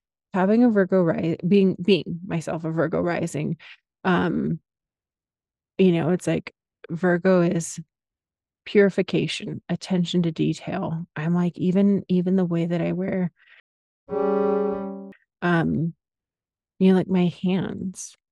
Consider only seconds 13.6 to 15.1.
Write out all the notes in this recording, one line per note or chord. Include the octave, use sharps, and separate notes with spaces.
G3 C#4 G#4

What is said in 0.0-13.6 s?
having a Virgo rise, being being myself a Virgo rising, um, you know, it's like Virgo is purification, attention to detail. I'm like, even even the way that I wear